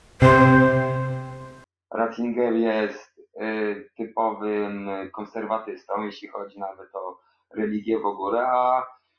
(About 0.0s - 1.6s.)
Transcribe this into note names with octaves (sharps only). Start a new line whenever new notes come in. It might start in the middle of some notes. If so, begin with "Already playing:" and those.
C3 C5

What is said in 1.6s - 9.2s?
Ratzinger jest typowym konserwatystą, jeśli chodzi nawet o religię w ogóle, a